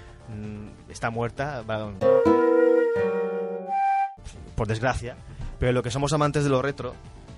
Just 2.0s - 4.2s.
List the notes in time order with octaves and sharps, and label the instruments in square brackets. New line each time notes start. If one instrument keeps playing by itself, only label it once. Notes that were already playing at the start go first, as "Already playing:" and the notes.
[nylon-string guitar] C#3 C4 [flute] A#4
[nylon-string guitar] B3 E4
F#3 G3
[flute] G5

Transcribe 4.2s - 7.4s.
por desgracia. Pero lo que somos amantes de lo retro,